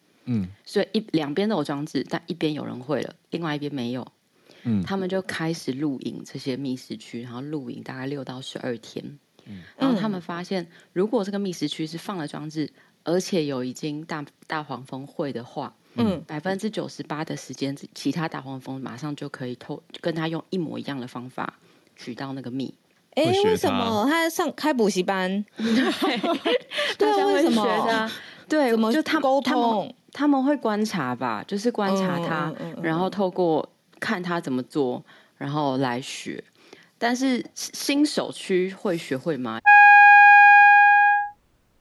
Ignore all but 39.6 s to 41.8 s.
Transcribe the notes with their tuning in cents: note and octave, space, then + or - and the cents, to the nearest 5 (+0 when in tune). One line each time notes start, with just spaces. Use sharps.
G#5 -25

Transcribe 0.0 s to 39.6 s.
嗯。所以一两边都有装置，但一边有人会了，另外一边没有。嗯，他们就开始录影这些觅食区，然后录影大概六到十二天。然后他们发现，如果这个觅食区是放了装置，而且有已经大大黄蜂会的话，嗯百分之九十八的时间，其他大黄蜂马上就可以偷跟他用一模一样的方法取到那个蜜。哎，为什么他上开补习班？对啊大家为什么学的啊对，怎么就他沟他们通？他们会观察吧，就是观察他，嗯嗯嗯嗯然后透过看他怎么做，然后来学。但是新手区会学会吗？